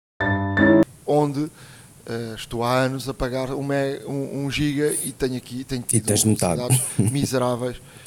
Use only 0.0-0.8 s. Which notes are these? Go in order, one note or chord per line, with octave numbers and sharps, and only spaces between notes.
G2 A6
D#3 G#3 C#4 E4 A6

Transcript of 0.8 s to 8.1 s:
onde uh, estou há anos a pagar um, mega, um, um giga e tenho aqui tenho tido miseráveis.